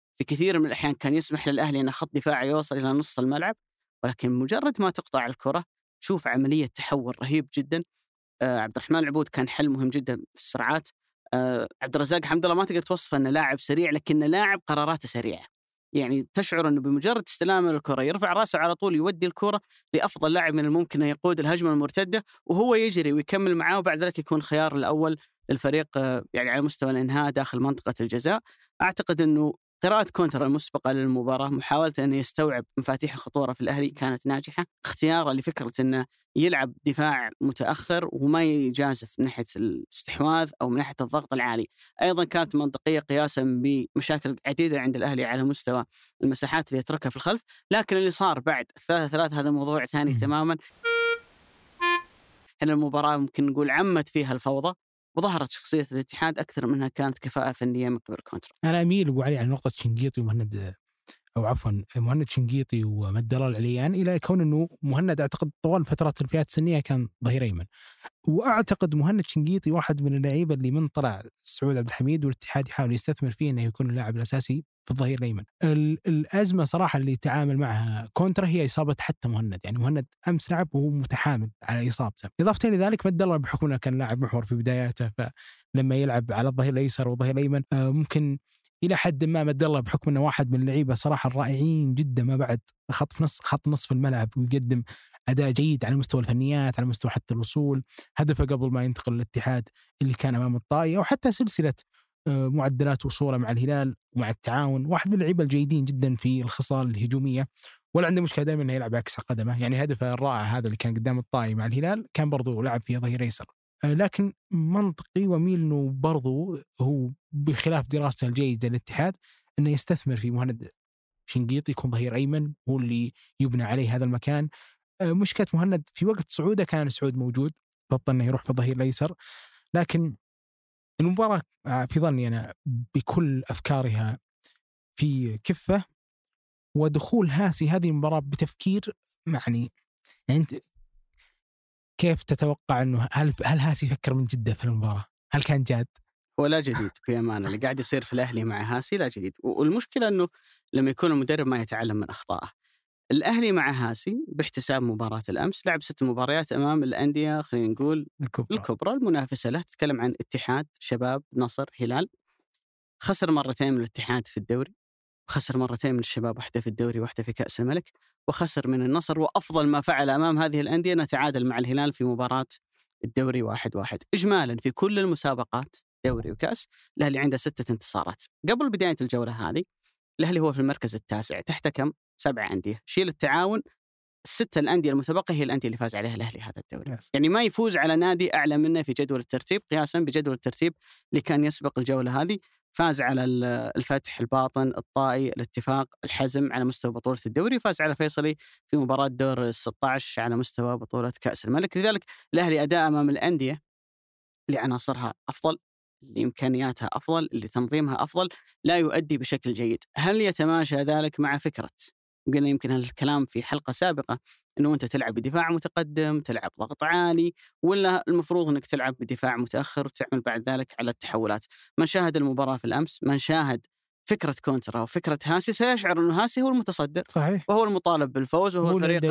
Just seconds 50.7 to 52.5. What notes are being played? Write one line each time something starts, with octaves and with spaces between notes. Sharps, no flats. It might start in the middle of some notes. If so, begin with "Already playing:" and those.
A#4
F4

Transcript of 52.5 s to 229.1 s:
هنا المباراة ممكن نقول عمت فيها الفوضى وظهرت شخصية الاتحاد أكثر منها كانت كفاءة فنية من قبل كونترا أنا أميل أبو علي على نقطة شنقيطي ومهند أو عفوا مهند شنقيطي ومد الله العليان إلى كون إنه مهند أعتقد طوال فترات الفئات السنية كان ظهير أيمن وأعتقد مهند شنقيطي واحد من اللعيبة اللي من طلع سعود عبد الحميد والاتحاد يحاول يستثمر فيه إنه يكون اللاعب الأساسي في الظهير الأيمن. ال- الأزمة صراحة اللي تعامل معها كونترا هي إصابة حتى مهند، يعني مهند أمس لعب وهو متحامل على إصابته. إضافة لذلك مد الله بحكم انه كان لاعب محور في بداياته فلما يلعب على الظهير الأيسر والظهير الأيمن آه، ممكن إلى حد ما مد الله بحكم إنه واحد من اللعيبة صراحة الرائعين جدا ما بعد خط في نص خط نصف الملعب ويقدم أداء جيد على مستوى الفنيات على مستوى حتى الوصول هدفه قبل ما ينتقل للاتحاد اللي كان أمام الطائي أو حتى سلسلة آه، معدلات وصوله مع الهلال ومع التعاون. واحد من اللعيبة الجيدين جدا في الخصال الهجومية. ولا عنده مشكلة دائما إنه يلعب عكس قدمه. يعني هدفه الرائع هذا اللي كان قدام الطائي مع الهلال كان برضو لعب فيه ظهير ايسر لكن منطقي وميل إنه برضو هو بخلاف دراسته الجيدة للاتحاد إنه يستثمر في مهند شنقيطي يكون ظهير أيمن هو اللي يبنى عليه هذا المكان. آه، مشكلة مهند في وقت صعوده كان سعود موجود بطل إنه يروح في الظهير الأيسر. لكن المباراة آه، في ظني أنا بكل أفكارها في كفة ودخول هاسي هذه المباراة بتفكير معني. يعني أنت كيف تتوقع إنه هل هل هاسي فكر من جدة في المباراة؟ هل كان جاد؟ ولا جديد بامانه اللي قاعد يصير في الأهلي مع هاسي لا جديد. والمشكلة إنه لما يكون المدرب ما يتعلم من أخطائه. الأهلي مع هاسي باحتساب مباراة الأمس لعب ست مباريات أمام الأندية خلينا نقول الكبرى. الكبرى المنافسة. له تتكلم عن اتحاد شباب نصر هلال. خسر مرتين من الاتحاد في الدوري. خسر مرتين من الشباب واحدة في الدوري واحدة في كأس الملك وخسر من النصر وأفضل ما فعل أمام هذه الأندية انه تعادل مع الهلال في مباراة الدوري واحد واحد. اجمالا في كل المسابقات دوري وكأس الأهلي عنده ستة انتصارات. قبل بداية الجولة هذه الأهلي هو في المركز التاسع تحت كم؟ سبع أندية. شيل التعاون الستة الأندية المتبقية هي الأندية اللي فاز عليها الأهلي هذا الدوري. Yes. يعني ما يفوز على نادي أعلى منه في جدول الترتيب قياسا بجدول الترتيب اللي كان يسبق الجولة هذه. فاز على ال- الفتح الباطن الطائي الاتفاق الحزم على مستوى بطولة الدوري فاز على فيصلي في مباراة دور ال 16 على مستوى بطولة كأس الملك. لذلك الأهلي أداء أمام الأندية اللي عناصرها أفضل اللي إمكانياتها أفضل اللي تنظيمها أفضل لا يؤدي بشكل جيد. هل يتماشى ذلك مع فكرة قلنا يمكن الكلام في حلقة سابقة إنه أنت تلعب بدفاع متقدم، تلعب ضغط عالي، ولا المفروض إنك تلعب بدفاع متأخر وتعمل بعد ذلك على التحولات. من شاهد المباراة في الأمس، من شاهد فكرة كونترا وفكرة هاسي سيشعر إنه هاسي هو المتصدر صحيح وهو المطالب بالفوز وهو الفريق